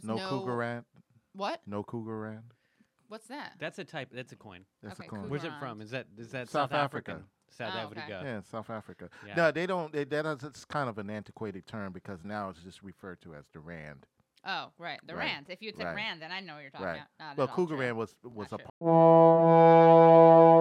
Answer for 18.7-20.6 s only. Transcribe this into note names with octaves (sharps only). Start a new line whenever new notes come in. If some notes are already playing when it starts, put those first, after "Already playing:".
E3
E3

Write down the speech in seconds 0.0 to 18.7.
No, No, Krugerrand. What? No Krugerrand. What's that? That's a type. That's a coin. That's Okay, a coin. Cougar- Where's it from? Is that is that South South, African? Africa. South Oh, Africa. okay. Yeah, South Africa. Yeah. No, they don't. They, that is it's kind of an antiquated term because now it's just referred to as the rand. Oh, right, the Right. rand. If you said Right. rand, then I know what you're talking Right. about. Not well, at all true. Krugerrand was was Not true.